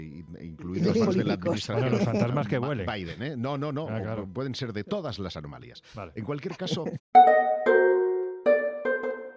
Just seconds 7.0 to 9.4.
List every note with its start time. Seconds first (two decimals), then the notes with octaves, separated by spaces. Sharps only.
7.15 F#5
7.27 D#5
7.66 F#4 A#4 C5
8.46 D5
8.85 C5
9.03 C5